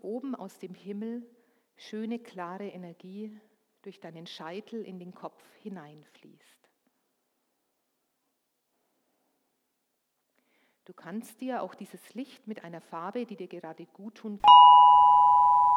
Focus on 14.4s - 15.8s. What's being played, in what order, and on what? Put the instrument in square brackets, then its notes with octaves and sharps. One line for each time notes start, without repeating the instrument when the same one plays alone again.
[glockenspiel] G#5 B5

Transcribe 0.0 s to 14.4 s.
oben aus dem Himmel schöne, klare Energie durch deinen Scheitel in den Kopf hineinfließt. Du kannst dir auch dieses Licht mit einer Farbe, die dir gerade gut tun